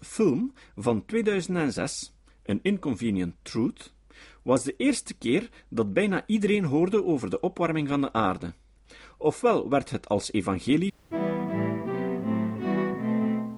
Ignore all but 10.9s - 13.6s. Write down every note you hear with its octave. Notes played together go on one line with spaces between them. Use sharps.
E3 G3 B3 E4
A2 E3 G3 E4
C3 F#3 B3 G4
A2 F#3 A3 C4
E3 G3 B3 F#4
B2 A3 C4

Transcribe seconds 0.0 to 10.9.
film van 2006, An Inconvenient Truth, was de eerste keer dat bijna iedereen hoorde over de opwarming van de aarde. Ofwel werd het als evangelie